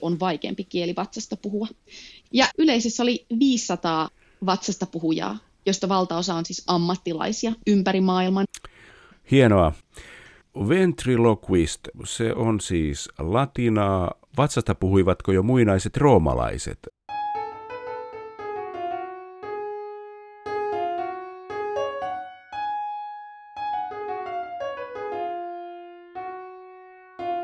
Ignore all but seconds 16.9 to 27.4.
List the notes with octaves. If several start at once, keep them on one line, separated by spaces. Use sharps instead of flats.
G#5
A4
A4
B4
A4
A4
G#4
F#4
F4
F#4
G#4
G#4
F4
F#4
G#4
C#5
F#5
G#5
G#5
F#5
G#4
F#4
F5
F5
C#5
B4
G#4
F4
F#4
F4